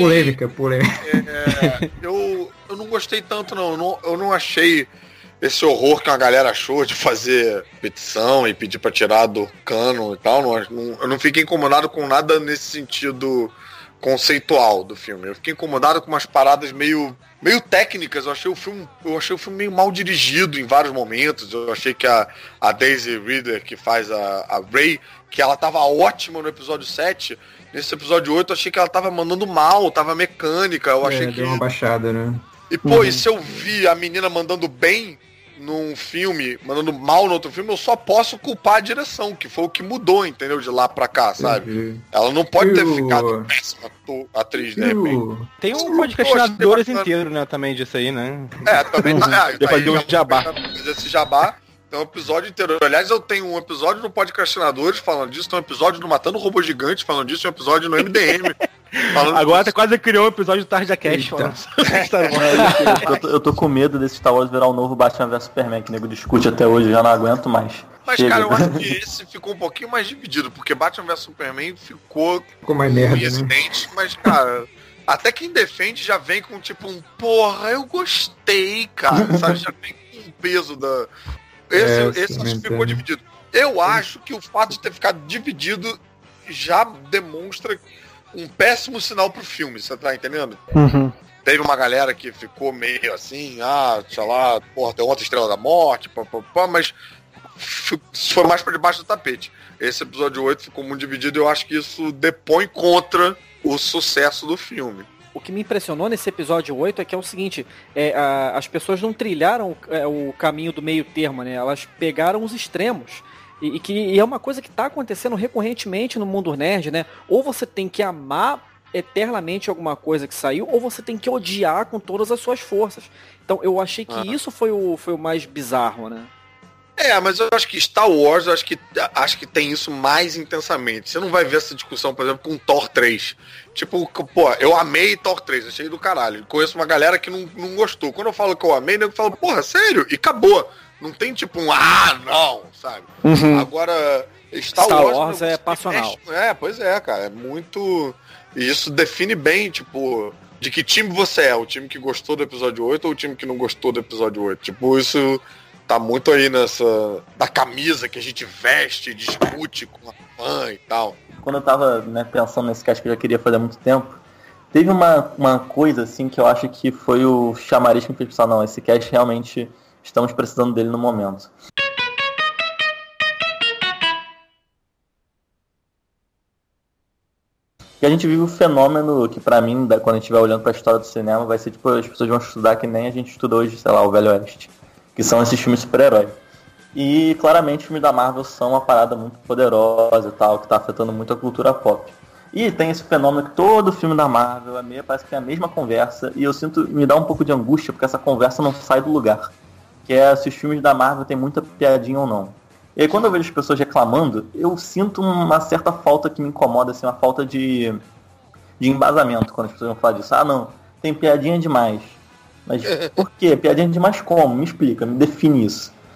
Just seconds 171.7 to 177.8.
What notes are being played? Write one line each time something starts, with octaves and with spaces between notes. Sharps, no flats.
C#5
B4
C#5
D#5
E5
D#5
D#5
E5
A#4
F#4
E4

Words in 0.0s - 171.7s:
Polêmica, polêmica. É, eu, eu não gostei tanto, não. Eu, não. eu não achei esse horror que a galera achou de fazer petição e pedir pra tirar do cano e tal. Não, não- eu não fiquei incomodado com nada nesse sentido conceitual do filme. Eu fiquei incomodado com umas paradas meio meio técnicas. Eu achei o filme, eu achei o filme meio mal dirigido em vários momentos. Eu achei que a, a Daisy Ridder que faz a, a Ray, que ela tava ótima no episódio 7, nesse episódio 8 eu achei que ela tava mandando mal, tava mecânica. Eu achei É, que deu uma baixada, né? e, pô, e se eu vi a menina mandando bem num filme, mandando mal no outro filme, eu só posso culpar a direção, que foi o que mudou, entendeu? De lá pra cá, sabe? Entendi. Ela não pode ter E o- ficado péssima atriz, de repente. o- Tem um Poxa, podcastinadores bacana. inteiro, né, também disso aí, né? É, também tá. É, fazia aí um já- jabá. Fazer esse jabá. Tem um episódio inteiro. Aliás, eu tenho um episódio no Podcastinadores falando disso, tem um episódio no Matando Robô Gigante falando disso, tem um episódio no MDM falando Agora você disso. quase criou um episódio do Tarja Star Wars. eu, tô, eu tô com medo desse Star Wars virar o novo Batman vs Superman, que o nego discute até hoje, eu já não aguento mais. Mas, Chega. cara, eu acho que esse ficou um pouquinho mais dividido, porque Batman vs Superman ficou Ficou mais merda, esse né? mas, cara, até quem defende já vem com tipo um porra, eu gostei, cara. Sabe? Já vem com o peso da. Esse, É, esse acho ficou dividido. Eu acho que o fato de ter ficado dividido já demonstra um péssimo sinal pro filme, você tá entendendo? Teve uma galera que ficou meio assim, ah, sei lá, porra, tem outra estrela da morte, pá, pá, pá, mas foi mais pra debaixo do tapete. Esse episódio 8 ficou muito dividido e eu acho que isso depõe contra o sucesso do filme. O que me impressionou nesse episódio 8 é que é o seguinte, é, a- as pessoas não trilharam é, o caminho do meio termo, né? Elas pegaram os extremos. E, e que e é uma coisa que está acontecendo recorrentemente no mundo nerd, né? Ou você tem que amar eternamente alguma coisa que saiu, ou você tem que odiar com todas as suas forças. Então eu achei que Ah. isso foi o, foi o mais bizarro, né? É, mas eu acho que Star Wars, eu acho que, acho que tem isso mais intensamente. Você não vai ver essa discussão, por exemplo, com Thor 3. Tipo, pô, eu amei Thor 3, achei do caralho. Conheço uma galera que não, não gostou. Quando eu falo que eu amei, eu falo, porra, sério? E acabou. Não tem tipo um, ah, não, sabe? Agora, Star, Star Wars, Wars é passional. É, pois é, cara. É muito. E isso define bem, tipo, de que time você é. O time que gostou do episódio 8 ou o time que não gostou do episódio 8. Tipo, isso tá muito aí nessa. da camisa que a gente veste, discute com a fã e tal. quando eu tava né, pensando nesse cast que eu já queria fazer há muito tempo, teve uma, uma coisa assim que eu acho que foi o chamariz que me fez pensar, não, esse cast realmente estamos precisando dele no momento.